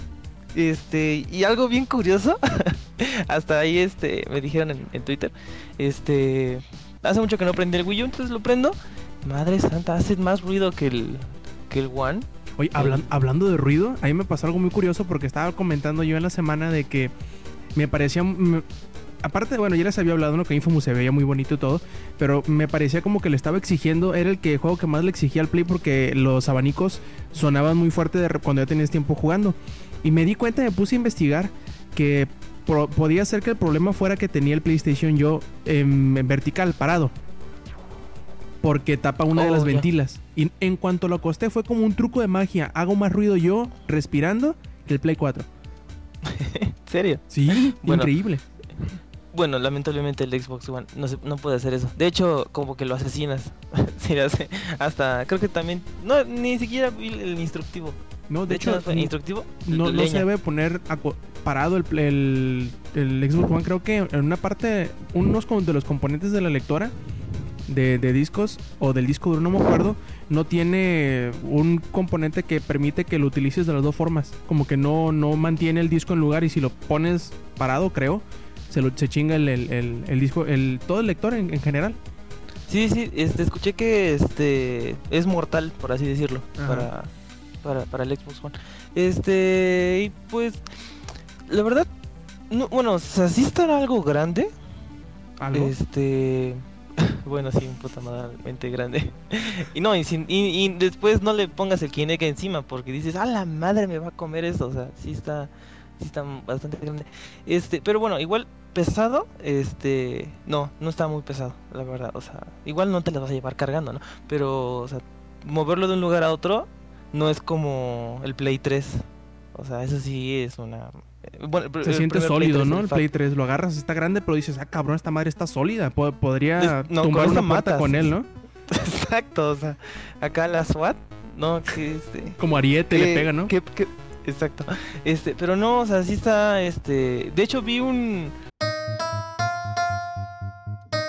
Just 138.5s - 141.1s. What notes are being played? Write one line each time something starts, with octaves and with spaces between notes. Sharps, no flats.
A2 D#4
A2
E4
G#2
A2 F4
G#2
F4
G2
G2
G2
G#2
A2 D#4